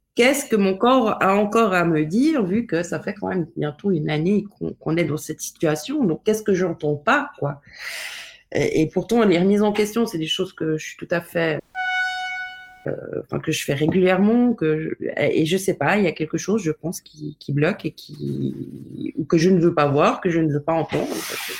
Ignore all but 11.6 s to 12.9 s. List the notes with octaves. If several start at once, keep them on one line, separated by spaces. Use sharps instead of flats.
F#5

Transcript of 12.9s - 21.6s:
euh, enfin, que je fais régulièrement, que je, et je sais pas, il y a quelque chose, je pense, qui, qui bloque et qui, ou que je ne veux pas voir, que je ne veux pas entendre.